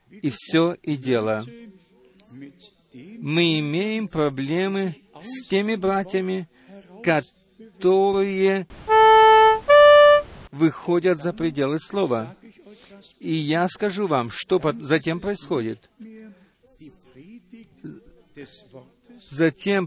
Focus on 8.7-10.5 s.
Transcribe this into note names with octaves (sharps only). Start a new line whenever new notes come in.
A4
D5